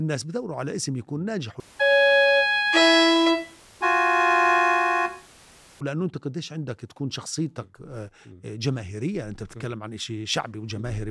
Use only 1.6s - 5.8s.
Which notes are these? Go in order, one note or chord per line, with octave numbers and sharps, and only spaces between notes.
C#5 G#5
E4 E5
F4 F#4 G#5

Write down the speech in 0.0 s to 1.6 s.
الناس بدوروا على اسم يكون ناجح.